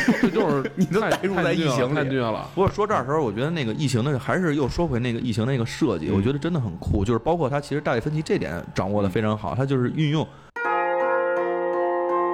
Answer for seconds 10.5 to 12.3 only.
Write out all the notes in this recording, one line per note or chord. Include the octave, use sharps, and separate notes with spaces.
A#4
F3 G#4
C4 A#4
F3 A#4
F3
F3 C5